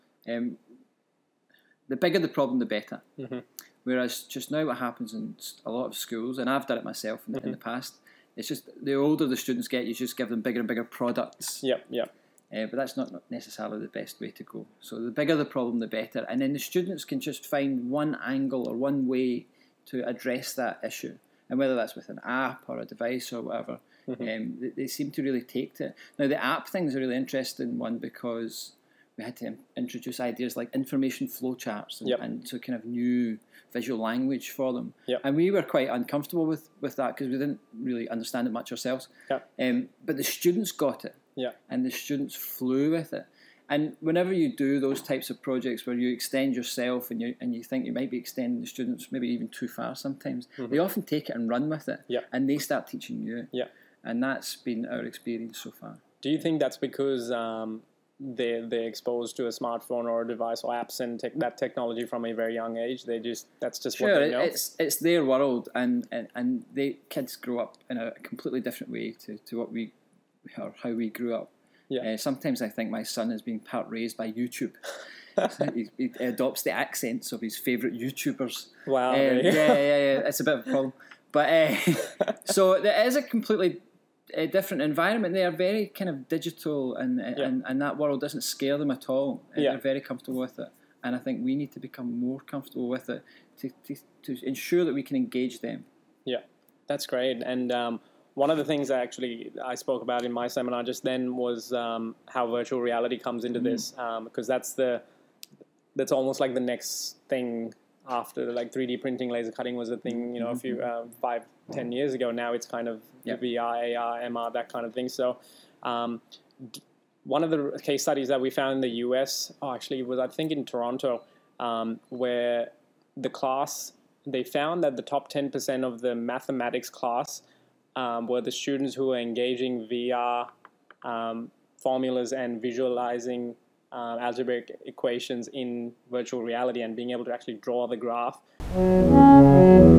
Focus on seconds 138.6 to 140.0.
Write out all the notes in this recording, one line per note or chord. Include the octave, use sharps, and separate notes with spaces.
F#3
E2
C#4
C#3
F#3
E2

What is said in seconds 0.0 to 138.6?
um, the bigger the problem, the better. Mhm. Whereas just now, what happens in a lot of schools, and I've done it myself in, Mm-hmm. in the past, it's just the older the students get, you just give them bigger and bigger products. Yep. Yep. Uh, but that's not necessarily the best way to go. So the bigger the problem, the better. And then the students can just find one angle or one way to address that issue. And whether that's with an app or a device or whatever, um, they, they seem to really take to it. Now, the app thing is a really interesting one because we had to introduce ideas like information flowcharts and, Yep. and so kind of new visual language for them. Yep. And we were quite uncomfortable with, with that because we didn't really understand it much ourselves. Yep. Um, but the students got it Yeah. and the students flew with it. And whenever you do those types of projects where you extend yourself and you and you think you might be extending the students maybe even too far sometimes, they often take it and run with it. Mm-hmm. And they start teaching you. Yeah. And that's been our experience so far. Do you think that's because um, they they're exposed to a smartphone or a device or apps and tech that technology from a very young age? They just that's just what Sure, they know. it's it's their world, and, and, and they kids grow up in a completely different way to, to what we or how we grew up. Yeah. Uh, sometimes I think my son is being part raised by YouTube. So he, he adopts the accents of his favourite YouTubers. wow. Um, yeah, yeah, yeah. It's a bit of a problem. But uh, so there is a completely uh, different environment. They are very kind of digital, and and, and that world doesn't scare them at all. Yeah. They're very comfortable with it, and I think we need to become more comfortable with it to to, to ensure that we can engage them. Yeah, that's great. And um, one of the things I actually I spoke about in my seminar just then was um, how virtual reality comes into this, because that's the that's almost like the next thing after like 3D printing, laser cutting was a thing, you know, a few um, five, ten years ago. Now it's kind of Yeah. VR, AR, MR, that kind of thing. So. Um, d- one of the case studies that we found in the US, oh, actually, was I think in Toronto, um, where the class they found that the top ten percent of the mathematics class um, were the students who were engaging VR um, formulas and visualizing um, algebraic equations in virtual reality and being able to actually draw the graph